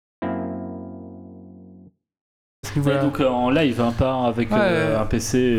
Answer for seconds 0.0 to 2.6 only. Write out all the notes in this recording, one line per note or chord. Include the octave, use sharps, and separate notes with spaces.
F#2 A#3 C4 E4